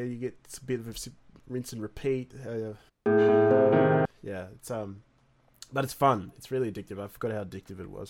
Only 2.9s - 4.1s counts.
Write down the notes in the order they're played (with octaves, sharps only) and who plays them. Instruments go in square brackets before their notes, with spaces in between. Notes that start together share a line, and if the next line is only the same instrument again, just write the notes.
[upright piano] A2 [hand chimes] G#4
[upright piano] A2
[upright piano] C3 [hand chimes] C5
[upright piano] C3 D#3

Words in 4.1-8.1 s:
yeah, it's um, but it's fun. It's really addictive. I forgot how addictive it was.